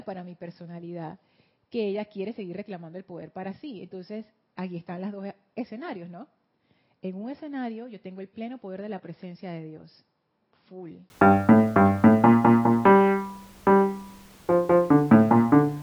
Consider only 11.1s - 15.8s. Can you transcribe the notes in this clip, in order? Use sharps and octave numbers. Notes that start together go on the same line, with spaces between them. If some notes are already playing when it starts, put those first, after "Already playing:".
G2
A2
G2
A2
A#2
A#2
A#2
G3
G3
F3
F3
D3
A2
A#2
D3